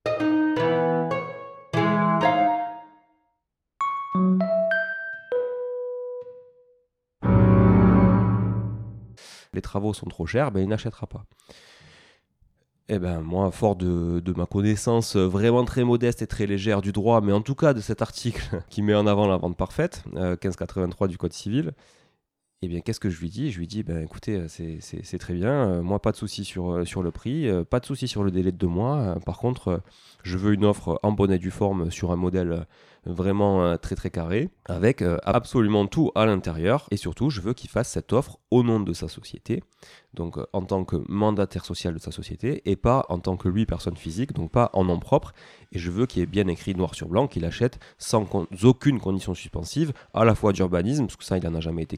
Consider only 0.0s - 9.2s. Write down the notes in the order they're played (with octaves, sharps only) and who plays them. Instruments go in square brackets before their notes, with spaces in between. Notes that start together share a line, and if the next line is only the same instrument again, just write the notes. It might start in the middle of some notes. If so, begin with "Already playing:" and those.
[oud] D#5
D#4
E3 B3
C#5
E3 G#3
D#4 C#5 F5
[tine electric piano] C#6
F#3
E5
G6
B4
[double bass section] B1 F#2 A2 F#3 G3 C#4